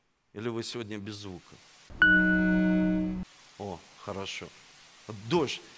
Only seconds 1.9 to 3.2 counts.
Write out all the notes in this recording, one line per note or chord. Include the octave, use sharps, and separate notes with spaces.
F#3 D#4 F#6